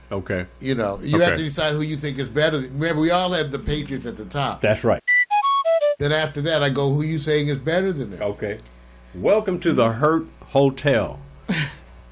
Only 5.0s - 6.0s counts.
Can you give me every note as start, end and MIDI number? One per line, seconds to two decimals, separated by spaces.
5.08 5.22 95
5.31 5.40 80
5.43 5.61 85
5.65 5.78 76
5.81 5.91 74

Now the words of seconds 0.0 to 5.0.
Okay. You know, you Okay. have to decide who you think is better. Remember, we all have the Patriots at the top. That's right.